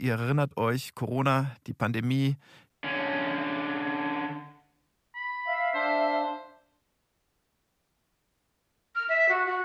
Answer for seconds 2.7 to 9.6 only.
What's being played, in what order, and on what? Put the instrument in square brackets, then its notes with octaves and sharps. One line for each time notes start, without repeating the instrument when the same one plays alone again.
[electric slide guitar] D3 C#4
[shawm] B5
[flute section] E5 F5
[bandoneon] D4 [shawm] C5
[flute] F6
E5
F#4
F#4